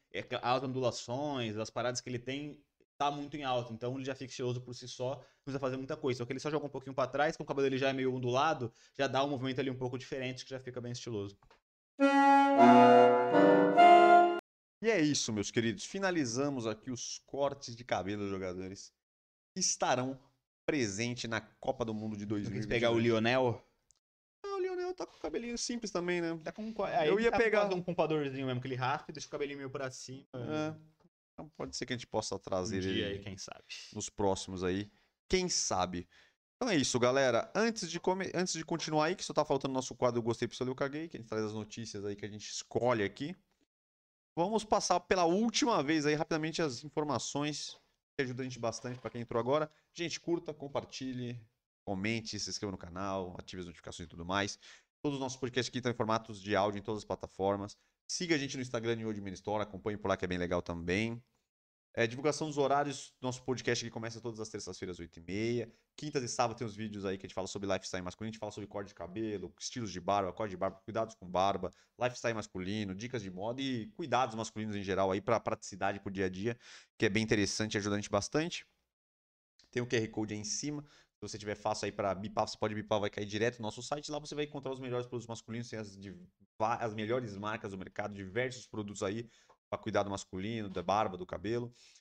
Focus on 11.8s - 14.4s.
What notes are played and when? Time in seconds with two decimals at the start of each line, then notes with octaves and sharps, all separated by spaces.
12.01 C#4
12.57 B2 F5
13.32 D#3 F#3 G3 D4 F4 B4
13.76 G#3 F4 E5 F5